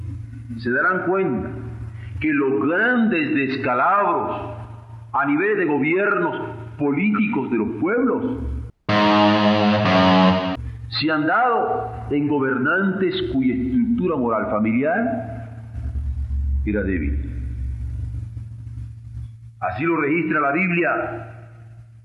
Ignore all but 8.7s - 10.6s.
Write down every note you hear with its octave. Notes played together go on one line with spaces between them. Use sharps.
G#2
F#2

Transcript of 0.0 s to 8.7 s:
se darán cuenta que los grandes descalabros a nivel de gobiernos políticos de los pueblos